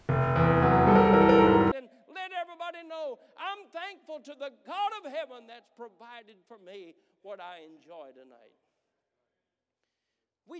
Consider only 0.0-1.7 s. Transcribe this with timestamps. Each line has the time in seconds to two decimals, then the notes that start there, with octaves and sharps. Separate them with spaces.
0.09 F1
0.36 E2
0.62 F#3
0.87 G3 A4
0.95 A#4
1.04 A4
1.13 E3 A#4
1.21 A4
1.29 A#4
1.38 G#2 A4
1.47 A#4
1.55 A4